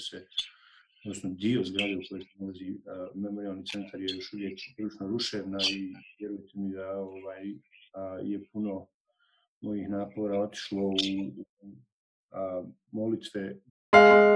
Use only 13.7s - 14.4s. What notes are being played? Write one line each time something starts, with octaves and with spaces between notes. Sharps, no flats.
G#3 F5
G#3